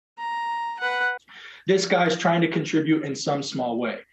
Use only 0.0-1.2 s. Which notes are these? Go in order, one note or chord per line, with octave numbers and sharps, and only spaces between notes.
A#5
B4 F#5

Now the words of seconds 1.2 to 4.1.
this guy's trying to contribute in some small way.